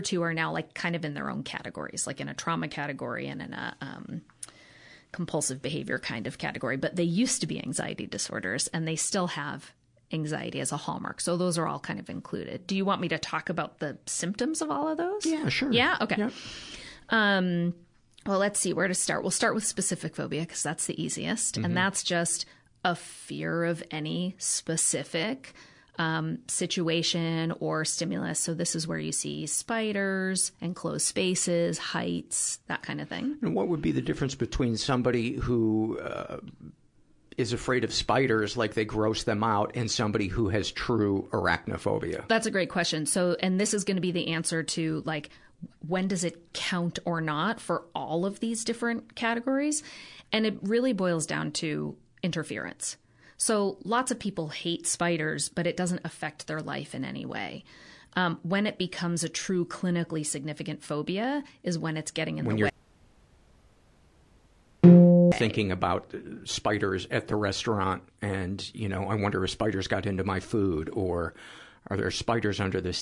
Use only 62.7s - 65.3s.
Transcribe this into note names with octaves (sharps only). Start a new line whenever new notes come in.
F3